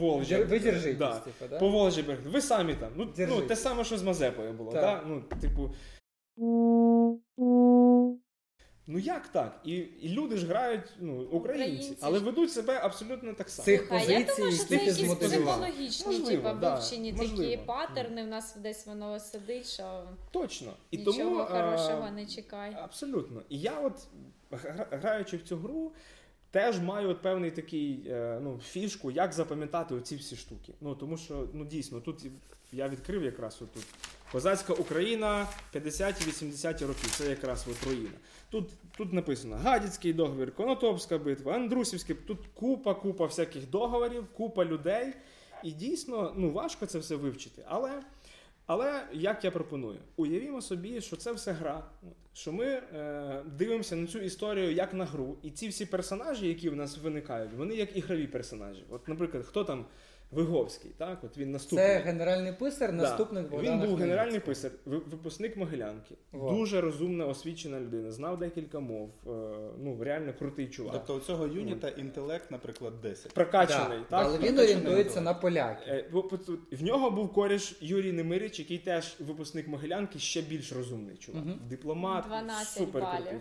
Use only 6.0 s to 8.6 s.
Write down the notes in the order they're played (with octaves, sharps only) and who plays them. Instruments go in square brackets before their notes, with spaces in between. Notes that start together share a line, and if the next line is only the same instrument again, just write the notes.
[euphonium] A#3
B3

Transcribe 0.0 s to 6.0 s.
Волжі. Ви держитесь, да, типу, да? по Волжі берегти. Ви самі там. Ну, ну Держитесь. те саме, що з Мазепою було. Так. Да? Ну, типу,